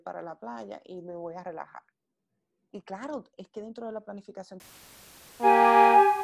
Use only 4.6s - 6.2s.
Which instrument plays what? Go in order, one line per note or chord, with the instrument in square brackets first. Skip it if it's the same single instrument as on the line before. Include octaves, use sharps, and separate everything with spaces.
[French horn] A#3 [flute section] G4 G#5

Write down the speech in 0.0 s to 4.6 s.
ir para la playa y me voy a relajar. Y claro, es que dentro de la planificación